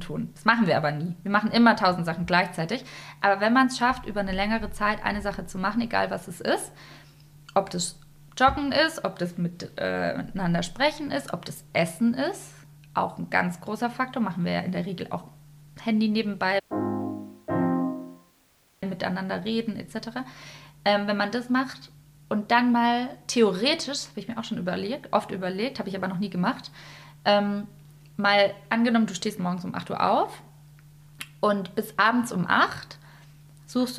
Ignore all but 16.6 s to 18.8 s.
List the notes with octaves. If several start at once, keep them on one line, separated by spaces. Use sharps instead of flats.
G#2 G#3 C4 F4
C3 F3 C4 D#4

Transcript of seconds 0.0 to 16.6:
tun. Das machen wir aber nie. Wir machen immer tausend Sachen gleichzeitig. Aber wenn man es schafft, über eine längere Zeit eine Sache zu machen, egal was es ist, ob das Joggen ist, ob das mit, äh, miteinander sprechen ist, ob das Essen ist, auch ein ganz großer Faktor, machen wir ja in der Regel auch Handy nebenbei,